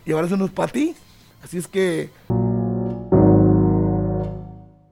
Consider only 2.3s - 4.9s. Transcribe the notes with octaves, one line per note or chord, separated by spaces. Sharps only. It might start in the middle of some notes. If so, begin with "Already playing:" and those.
Already playing: A#1 A#2 F#3
G#1 G#2 D#3 F#3